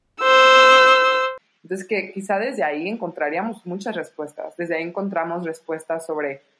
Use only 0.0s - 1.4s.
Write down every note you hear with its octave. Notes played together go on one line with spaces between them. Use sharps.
C5 E6